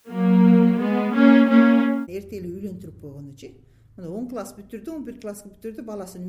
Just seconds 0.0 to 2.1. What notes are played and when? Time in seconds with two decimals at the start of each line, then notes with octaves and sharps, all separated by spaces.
0.09 F#3 A#3
0.80 G#3 B3
1.14 A#3 C#4
1.49 A#3 C#4